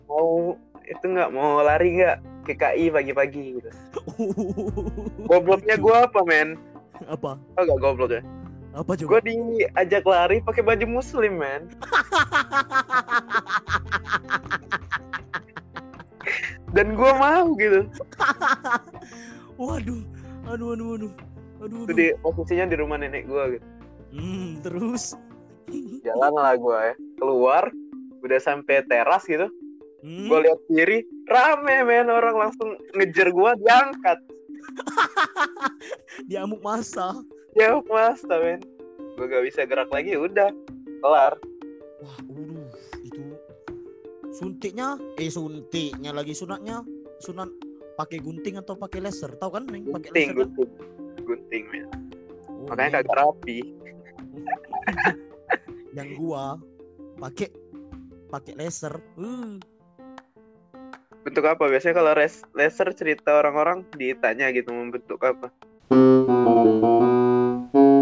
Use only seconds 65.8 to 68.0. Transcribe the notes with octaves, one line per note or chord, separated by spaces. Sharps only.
C3
B2
A#2
A#2
A2
A#2
B2
C#3